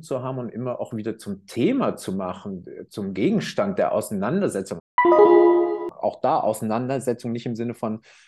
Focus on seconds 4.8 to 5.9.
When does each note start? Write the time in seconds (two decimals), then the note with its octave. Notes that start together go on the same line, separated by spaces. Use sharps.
4.98 B5
5.05 F4
5.12 D#5
5.19 G#4
5.25 F4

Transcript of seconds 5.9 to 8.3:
Auch da Auseinandersetzung nicht im Sinne von